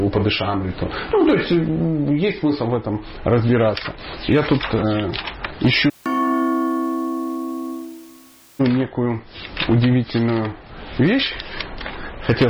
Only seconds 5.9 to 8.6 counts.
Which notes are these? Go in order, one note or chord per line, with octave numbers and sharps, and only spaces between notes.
C4 E4 C#6